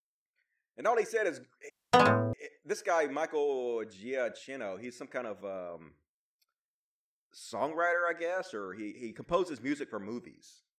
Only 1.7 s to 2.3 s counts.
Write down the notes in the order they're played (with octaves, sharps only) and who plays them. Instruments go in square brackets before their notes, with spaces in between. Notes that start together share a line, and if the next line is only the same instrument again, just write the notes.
[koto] B3
G#3
A2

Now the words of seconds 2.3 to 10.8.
this guy Michael Giacchino, he's some kind of um, songwriter, I guess, or he he composes music for movies,